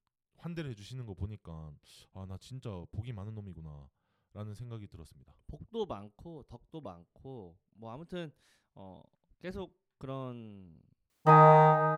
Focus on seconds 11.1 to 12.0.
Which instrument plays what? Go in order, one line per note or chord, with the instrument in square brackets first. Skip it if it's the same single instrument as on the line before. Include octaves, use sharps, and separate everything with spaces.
[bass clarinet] D#3 [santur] D#4 G#5